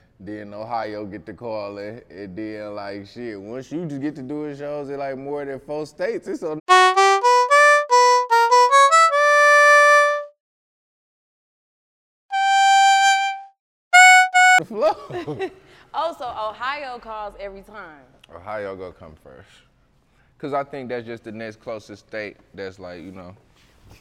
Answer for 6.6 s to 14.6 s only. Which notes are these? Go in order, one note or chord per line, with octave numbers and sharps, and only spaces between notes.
F#4
G4
B4
D5
B4
A#4
B4
C#5
E5
D5
G5
F#5
F#5